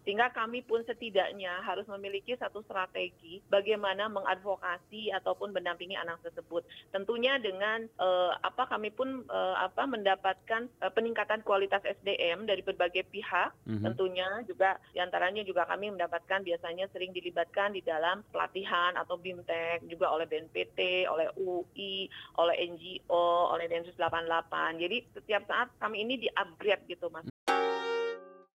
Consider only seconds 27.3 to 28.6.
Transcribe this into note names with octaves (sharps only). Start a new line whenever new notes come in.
F#3 C#4 G4 A#4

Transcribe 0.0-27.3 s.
Sehingga kami pun setidaknya harus memiliki memiliki satu strategi bagaimana mengadvokasi ataupun mendampingi anak tersebut. Tentunya dengan uh, apa kami pun uh, apa mendapatkan uh, peningkatan kualitas SDM dari berbagai pihak. Mm -hmm. Tentunya juga di antaranya juga kami mendapatkan biasanya sering dilibatkan di dalam pelatihan atau BIMTEK juga oleh BNPT, oleh UI, oleh NGO, oleh Densus 88. Jadi setiap saat kami ini di-upgrade gitu Mas hmm.